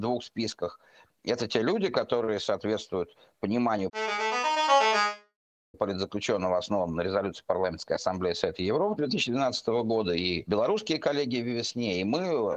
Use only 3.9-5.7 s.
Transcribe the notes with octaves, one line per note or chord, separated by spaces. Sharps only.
A3
G#3
A3
B3
D#4
D#4
C#4
A3
G#3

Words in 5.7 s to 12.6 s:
политзаключенного, основанного на резолюции Парламентской ассамблеи Совета Европы 2012 года, и белорусские коллеги в весне, и мы